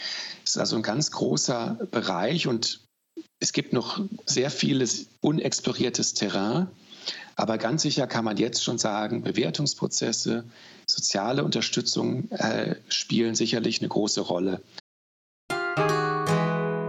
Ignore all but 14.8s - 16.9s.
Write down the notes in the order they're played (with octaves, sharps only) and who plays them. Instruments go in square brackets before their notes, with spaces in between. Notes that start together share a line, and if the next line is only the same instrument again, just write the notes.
[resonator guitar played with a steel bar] F4 G4 [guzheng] F5
[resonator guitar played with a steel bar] D#3 G4 G#4
[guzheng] F#4
E3 G#3 B4